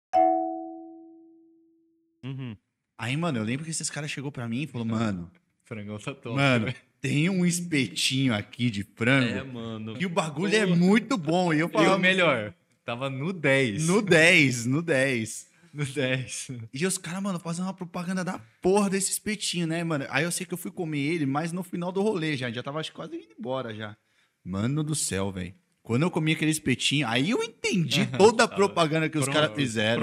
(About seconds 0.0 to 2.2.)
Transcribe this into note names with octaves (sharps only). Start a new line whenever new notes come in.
E4 E5 F#5